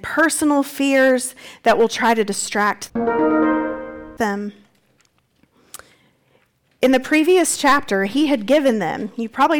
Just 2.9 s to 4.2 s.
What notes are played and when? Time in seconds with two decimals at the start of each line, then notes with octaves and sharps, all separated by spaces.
2.95 A#3
3.07 A#4
3.19 D#4
3.31 A#4
3.42 C5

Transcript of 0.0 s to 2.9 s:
personal fears that will try to distract